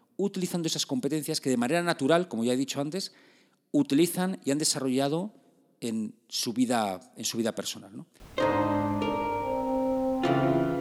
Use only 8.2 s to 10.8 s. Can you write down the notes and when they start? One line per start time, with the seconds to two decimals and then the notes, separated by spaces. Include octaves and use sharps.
8.38 G#2 D4 D#4 C5
9.02 A#4
9.41 C4
10.23 C#3 E3 F4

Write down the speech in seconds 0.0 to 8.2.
utilizando esas competencias que de manera natural, como ya he dicho antes, utilizan y han desarrollado en su vida, en su vida personal,